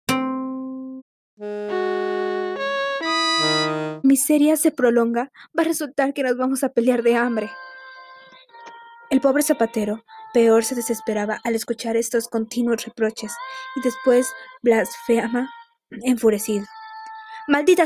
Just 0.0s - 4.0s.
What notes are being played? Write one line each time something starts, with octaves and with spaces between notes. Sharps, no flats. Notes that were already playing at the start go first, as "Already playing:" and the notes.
C4
G#3
F#4
C#5
E4 B5 D#6
D#3